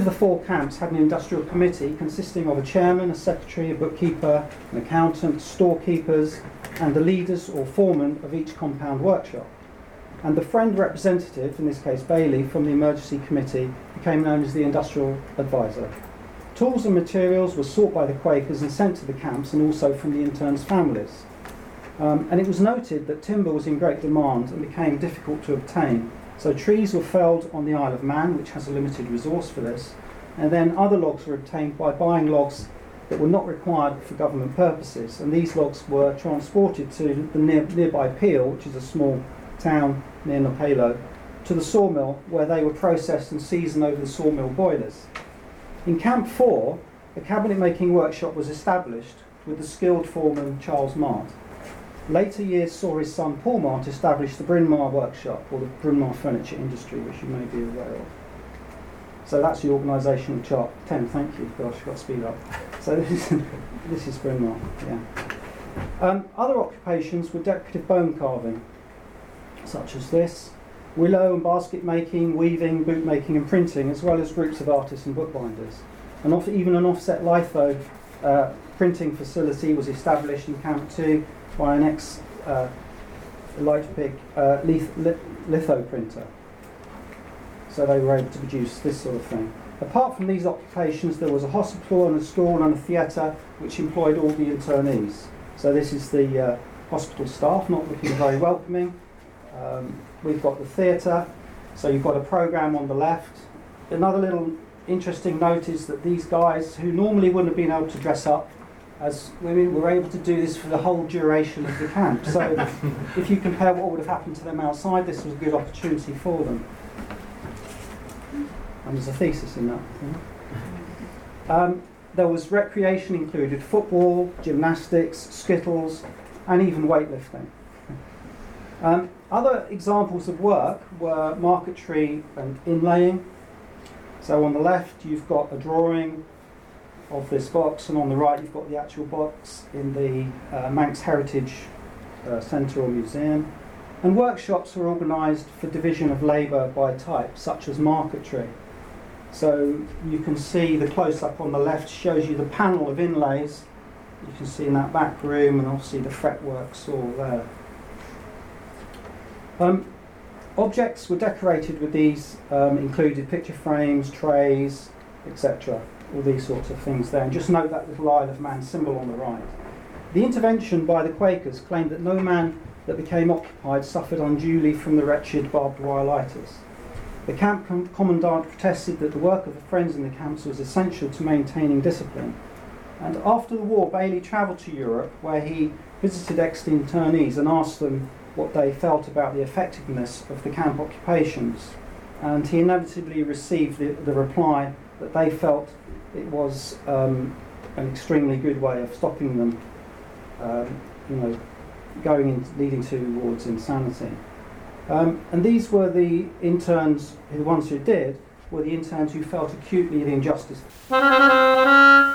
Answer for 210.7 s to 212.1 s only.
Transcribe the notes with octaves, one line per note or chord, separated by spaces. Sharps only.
C4
C#4
C4
C#4
C4
C4
C#4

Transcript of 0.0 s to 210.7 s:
the four camps had an industrial committee consisting of a chairman, a secretary, a bookkeeper, an accountant, storekeepers, and the leaders or foreman of each compound workshop. And the friend representative, in this case Bailey, from the emergency committee became known as the industrial advisor. Tools and materials were sought by the Quakers and sent to the camps and also from the interns' families. Um, and it was noted that timber was in great demand and became difficult to obtain. So trees were felled on the Isle of Man, which has a limited resource for this, and then other logs were obtained by buying logs that were not required for government purposes. And these logs were transported to the near, nearby Peel, which is a small town near Knockaloe, to the sawmill where they were processed and seasoned over the sawmill boilers. In Camp 4, a cabinet making workshop was established with the skilled foreman Charles Matt. Later years saw his son Paul Matt establish the Bryn Mawr workshop, or the Bryn Mawr furniture industry, which you may be aware of. So that's the organisational chart. 10, thank you. Gosh, I've got to speed up. So this is, this is Bryn Mawr, yeah. Um, other occupations were decorative bone carving, such as this, willow and basket making, weaving, boot making and printing, as well as groups of artists and bookbinders. And off, even an offset litho uh, printing facility was established in Camp 2 by an ex uh, Leipzig uh, lith- litho printer. So they were able to produce this sort of thing. Apart from these occupations, there was a hospital and a school and a theatre which employed all the internees. So this is the uh, hospital staff, not looking very welcoming. Um, we've got the theatre, so you've got a programme on the left. Another little interesting note is that these guys, who normally wouldn't have been able to dress up as women, were able to do this for the whole duration of the camp. So if you compare what would have happened to them outside, this was a good opportunity for them. And there's a thesis in that. Um, there was recreation included football, gymnastics, skittles, and even weightlifting. Um, other examples of work were marquetry and inlaying. So on the left you've got a drawing of this box, and on the right you've got the actual box in the uh, Manx Heritage uh, Centre or Museum. And workshops were organised for division of labour by type, such as marquetry. So you can see the close-up on the left shows you the panel of inlays. You can see in that back room and obviously the fretworks all there. Um, objects were decorated with these, um, included picture frames, trays, etc. All these sorts of things there. And just note that little Isle of Man symbol on the right. The intervention by the Quakers claimed that no man that became occupied suffered unduly from the wretched barbed wirelitis. The camp com- commandant protested that the work of the friends in the camps was essential to maintaining discipline. And after the war, Bailey travelled to Europe where he visited ex internees and asked them what they felt about the effectiveness of the camp occupations. And he inevitably received the, the reply that they felt it was um, an extremely good way of stopping them, um, you know, going in, leading towards insanity. Um, and these were the interns, the ones who did, were the interns who felt acutely the injustice of